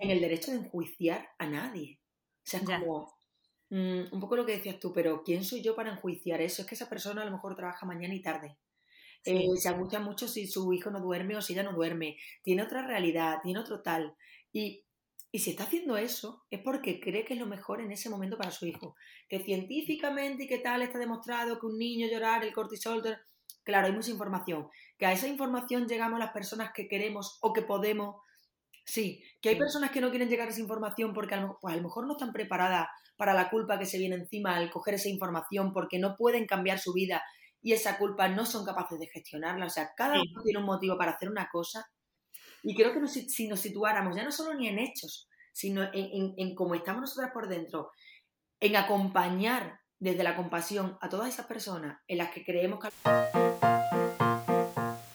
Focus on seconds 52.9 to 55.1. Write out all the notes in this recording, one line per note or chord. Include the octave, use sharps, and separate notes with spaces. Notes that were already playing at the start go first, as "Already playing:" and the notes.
A#2 D#5
F3 A#3
A#2 F5
F3 A#3
A#2
F3 A#3
A#2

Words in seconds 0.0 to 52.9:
en el derecho de enjuiciar a nadie. O sea, es como, Mm, un poco lo que decías tú, pero ¿quién soy yo para enjuiciar eso? Es que esa persona a lo mejor trabaja mañana y tarde. Eh, se angustia mucho si su hijo no duerme o si ella no duerme. Tiene otra realidad, tiene otro tal. Y, si está haciendo eso, es porque cree que es lo mejor en ese momento para su hijo. Que científicamente y que tal está demostrado que un niño llorar, el cortisol. Claro, hay mucha información. Que a esa información llegamos las personas que queremos o que podemos Sí, que hay personas que no quieren llegar a esa información porque a lo, pues a lo mejor no están preparadas para la culpa que se viene encima al coger esa información porque no pueden cambiar su vida y esa culpa no son capaces de gestionarla. O sea, cada uno tiene un motivo para hacer una cosa y creo que si nos situáramos ya no solo ni en hechos, sino en, en cómo estamos nosotras por dentro, en acompañar desde la compasión a todas esas personas en las que creemos que a